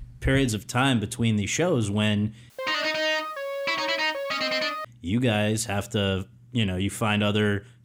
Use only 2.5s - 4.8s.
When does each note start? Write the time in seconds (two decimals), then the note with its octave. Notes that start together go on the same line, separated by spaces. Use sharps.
2.59 C5
2.67 D#4
2.74 D4 D#5
2.84 D#4
2.95 D#4
3.36 C#5
3.68 E4
3.78 D#4
3.89 E4
3.99 D#4
4.15 C#5
4.30 C#4 D#5
4.41 C4
4.52 C4
4.62 D4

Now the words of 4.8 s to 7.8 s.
you guys have to, you know, you find other